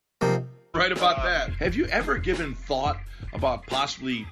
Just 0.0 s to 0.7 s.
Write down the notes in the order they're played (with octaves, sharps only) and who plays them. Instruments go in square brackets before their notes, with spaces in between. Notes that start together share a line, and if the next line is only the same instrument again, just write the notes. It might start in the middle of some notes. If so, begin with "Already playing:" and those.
[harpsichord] C3 F3 A#3 D#4